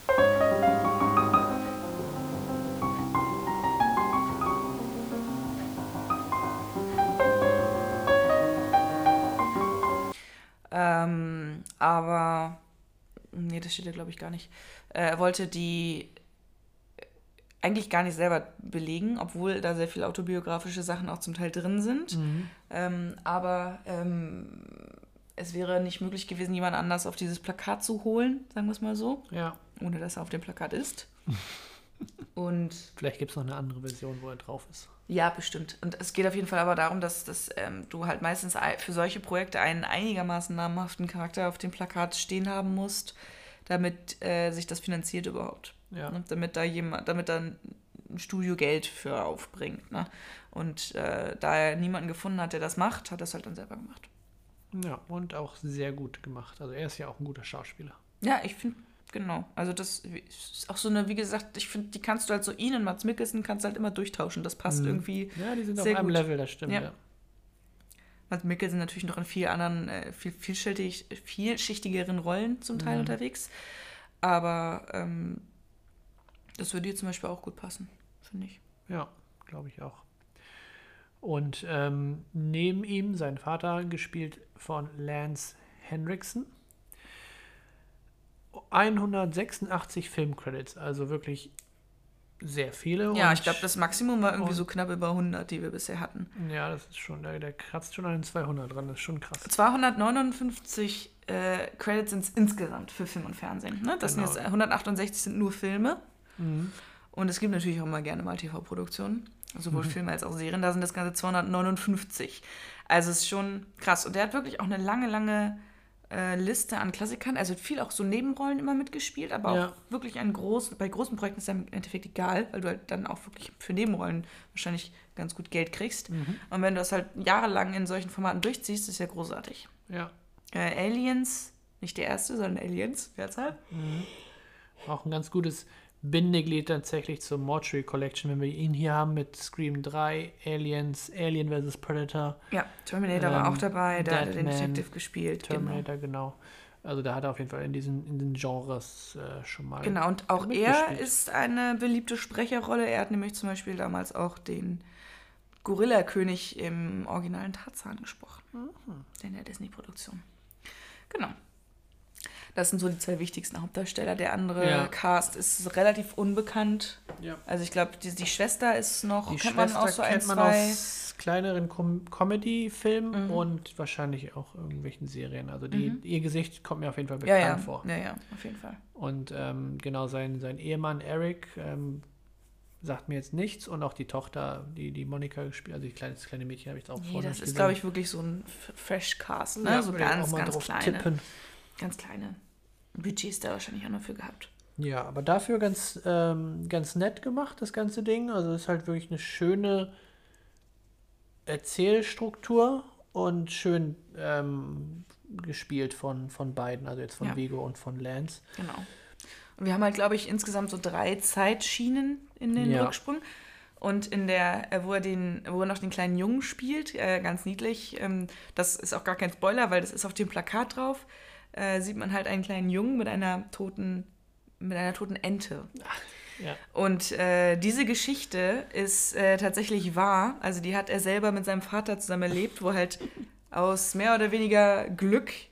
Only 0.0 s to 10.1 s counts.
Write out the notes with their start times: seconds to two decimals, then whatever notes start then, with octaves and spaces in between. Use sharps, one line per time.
0.09 C5
0.18 G#2 C#5
0.35 C#4
0.41 D#5
0.51 G3
0.63 F5
0.68 G#2
0.84 G3 C#6
1.00 G#2 C#6
1.17 G#1 D#6
1.33 G#2 D#6
1.50 C4
1.66 C4
1.83 F3
1.99 G1
2.16 C4
2.32 G2
2.49 C4
2.65 G2
2.82 C2 C#6
2.98 C2
3.15 C2 C6
3.30 G3
3.47 G3 A#5
3.64 C2 A#5
3.80 A#2 G#5
3.96 G3 C6
4.13 C3 C#6
4.29 C#2
4.41 D#6
4.46 G3 C#6
4.62 C3
4.78 A#3
4.95 A#3
5.12 A#3
5.27 C3
5.44 G#1
5.61 G#1
5.77 G#1
5.94 G#1
6.10 G#1 D#6
6.26 G#1
6.32 C6
6.43 G#1
6.59 G#1
6.75 G3
6.92 A#1
6.98 G5
7.09 G3
7.20 C5
7.25 G#2
7.41 G#2 C#5
7.58 A#1
7.75 A#1
7.91 A#1
8.07 G#1 C#5
8.24 G#1
8.29 D#5
8.40 D#3
8.57 G#1
8.73 D#3 G5
8.89 D#3
9.06 D#3 G5
9.23 G#1
9.39 A#3 C6
9.55 G3
9.61 C#6
9.71 G2
9.83 C6
9.88 C#4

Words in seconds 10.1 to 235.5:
Ähm, aber, nee, das steht da glaube ich gar nicht. Äh, Er wollte die eigentlich gar nicht selber belegen, obwohl da sehr viele autobiografische Sachen auch zum Teil drin sind. Ähm, aber ähm, es wäre nicht möglich gewesen, jemand anders auf dieses Plakat zu holen, sagen wir es mal so, Ja, ohne dass er auf dem Plakat ist. Und vielleicht gibt es noch eine andere Version, wo er drauf ist. Ja, bestimmt. Und es geht auf jeden Fall aber darum, dass, dass ähm, du halt meistens ei- für solche Projekte einen einigermaßen namhaften Charakter auf dem Plakat stehen haben musst, damit äh, sich das finanziert überhaupt. Ja. Ne? Damit da jemand, damit dann ein Studio Geld für aufbringt. Ne? Und äh, da er niemanden gefunden hat, der das macht, hat er es halt dann selber gemacht. Ja, und auch sehr gut gemacht. Also er ist ja auch ein guter Schauspieler. Ja, ich finde, genau. Also das ist auch so eine, wie gesagt, ich finde, die kannst du halt so ihn und Mats Mikkelsen kannst du halt immer durchtauschen. Das passt Mhm. irgendwie. Ja, die sind auf einem gut. Level, das stimmt. Ja. Ja. Mats Mikkelsen natürlich noch in vielen anderen, äh, viel, vielschichtig, vielschichtigeren Rollen zum Teil Mhm. unterwegs. Aber ähm, das würde hier zum Beispiel auch gut passen, finde ich. Ja, glaube ich auch. Und ähm, neben ihm sein Vater, gespielt von Lance Henriksen. 186 Filmcredits, also wirklich sehr viele. Ja, ich glaube, das Maximum war irgendwie so knapp über 100, die wir bisher hatten. Ja, das ist schon, der, der kratzt schon an den 200 dran, das ist schon krass. 259 äh, Credits sind insgesamt für Film und Fernsehen. Ne? Das Genau. sind jetzt 168 sind nur Filme. Mhm. Und es gibt natürlich auch mal gerne mal TV-Produktionen, sowohl Mhm. Filme als auch Serien. Da sind das Ganze 259. Also es ist schon krass. Und der hat wirklich auch eine lange, lange äh, Liste an Klassikern. Also viel auch so Nebenrollen immer mitgespielt, aber Ja. auch wirklich ein groß, bei großen Projekten ist ja im Endeffekt egal, weil du halt dann auch wirklich für Nebenrollen wahrscheinlich ganz gut Geld kriegst. Mhm. Und wenn du das halt jahrelang in solchen Formaten durchziehst, ist ja großartig. Ja, Äh, Aliens, nicht der erste, sondern Aliens, Mehrzahl. auch ein ganz gutes Bindeglied tatsächlich zur Mortuary Collection, wenn wir ihn hier haben mit Scream 3, Aliens, Alien vs. Predator. Ja, Terminator war Ähm, auch dabei, da hat er den Detective gespielt. Genau. Terminator, genau. Also da hat er auf jeden Fall in diesen, in den Genres äh, schon mal. Genau, und auch er ist eine beliebte Sprecherrolle. Er hat nämlich zum Beispiel damals auch den Gorilla-König im originalen Tarzan gesprochen. Mhm. In der Disney-Produktion. Genau. Das sind so die zwei wichtigsten Hauptdarsteller. Der andere Ja. Cast ist relativ unbekannt. Ja. Also ich glaube, die, die Schwester ist noch, Die kennt Schwester man auch so ein, kennt man zwei. aus kleineren Com Comedy-Filmen Mhm. und wahrscheinlich auch irgendwelchen Serien. Also die, Mhm. ihr Gesicht kommt mir auf jeden Fall ja, bekannt ja, vor. ja, ja, auf jeden Fall. Und ähm, genau sein, sein Ehemann Eric sagt mir jetzt nichts und auch die Tochter, die die Monika gespielt, also die kleine, das kleine Mädchen habe ich jetzt auch Nee, vorher das ist, glaube ich, wirklich so ein F- Fresh-Cast, ne? Ja, so ganz, mal ganz drauf kleine. tippen. Ganz kleine Budgets da wahrscheinlich auch noch für gehabt. Ja, aber dafür ganz, ähm, ganz nett gemacht, das ganze Ding. Also es ist halt wirklich eine schöne Erzählstruktur und schön ähm, gespielt von, von beiden, also jetzt von Ja. Vigo und von Lance. Genau. Und wir haben halt, glaube ich, insgesamt so drei Zeitschienen in den Ja. Rücksprung. Und in der, äh, wo er den, wo er noch den kleinen Jungen spielt, äh, ganz niedlich, ähm, das ist auch gar kein Spoiler, weil das ist auf dem Plakat drauf, äh, sieht man halt einen kleinen Jungen mit einer toten, mit einer toten Ente. Ja. Und äh, diese Geschichte ist äh, tatsächlich wahr. Also die hat er selber mit seinem Vater zusammen erlebt, wo halt aus mehr oder weniger Glück,